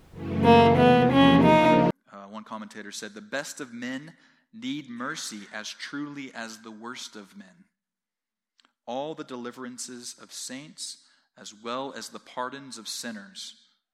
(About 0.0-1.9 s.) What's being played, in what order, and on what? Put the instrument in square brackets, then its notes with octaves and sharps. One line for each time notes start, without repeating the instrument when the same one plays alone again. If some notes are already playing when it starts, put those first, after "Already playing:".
[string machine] F#2 C#3 E3 A3
[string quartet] A#3
[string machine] E2 C3 F3 A#3 [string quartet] B3
[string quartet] C#4
[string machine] C#3 F3 A#3 D4 [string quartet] D#4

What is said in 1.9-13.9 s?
Uh, one commentator said, The best of men need mercy as truly as the worst of men. All the deliverances of saints, as well as the pardons of sinners,